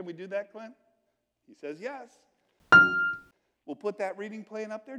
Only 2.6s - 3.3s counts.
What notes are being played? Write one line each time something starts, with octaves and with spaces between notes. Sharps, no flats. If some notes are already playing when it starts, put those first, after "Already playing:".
F6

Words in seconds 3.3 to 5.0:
We'll put that reading plan up there.